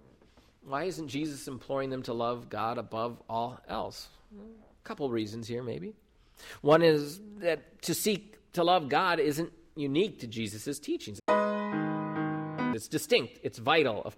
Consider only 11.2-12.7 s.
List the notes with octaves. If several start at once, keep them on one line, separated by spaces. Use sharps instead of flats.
G#3 B4 D#5
D#3
D#3
B3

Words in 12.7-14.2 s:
It's distinct, it's vital, of